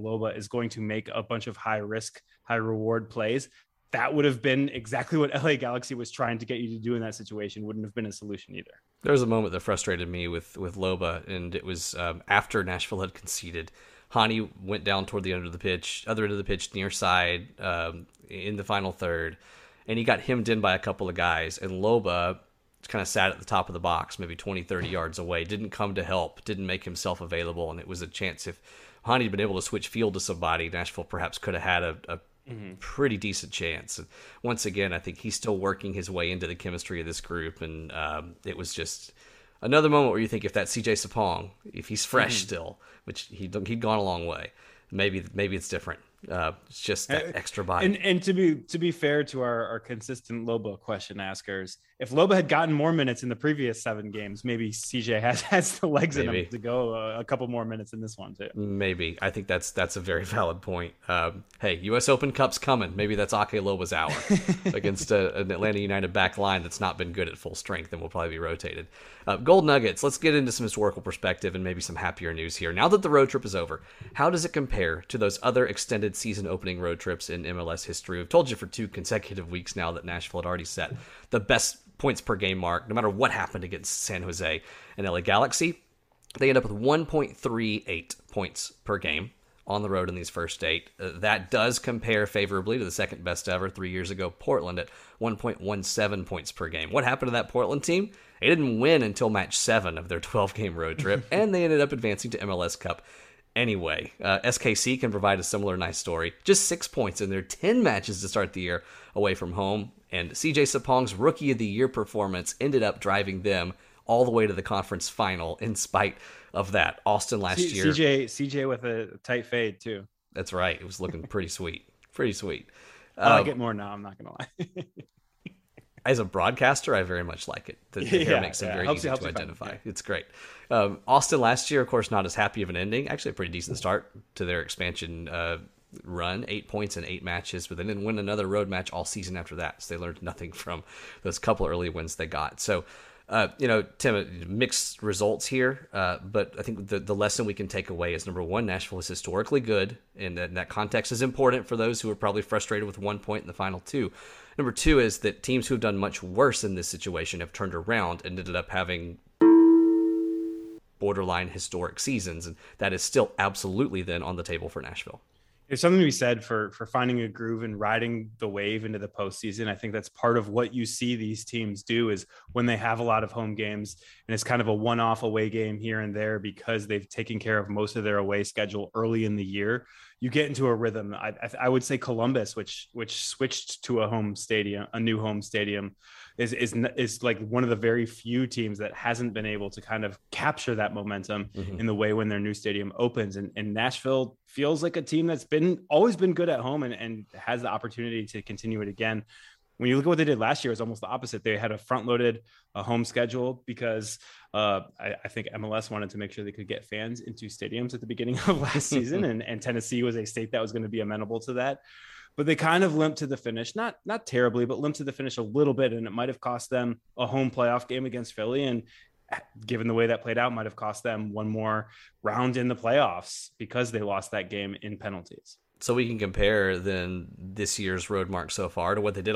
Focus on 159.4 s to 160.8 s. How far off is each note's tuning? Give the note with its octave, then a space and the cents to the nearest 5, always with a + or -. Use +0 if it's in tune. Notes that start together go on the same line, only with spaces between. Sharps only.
E4 +0 A4 -5